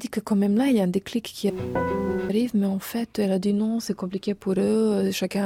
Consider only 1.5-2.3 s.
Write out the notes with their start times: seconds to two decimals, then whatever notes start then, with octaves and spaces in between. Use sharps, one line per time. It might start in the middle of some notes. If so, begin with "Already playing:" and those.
Already playing: F#3
1.59 B2
1.75 F2 B4
1.90 G3
2.07 F#3